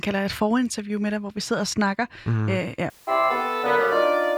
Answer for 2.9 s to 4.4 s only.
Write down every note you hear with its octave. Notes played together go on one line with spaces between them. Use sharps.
C3 E4 G4 D5 C6 E6
B3 A4
F#2 D3 A#3 B3
F#2 G3
D4 D#4 F4 D5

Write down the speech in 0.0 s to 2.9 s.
kalder et forinterview med dig, hvor vi sidder og snakker mm. øh, ja,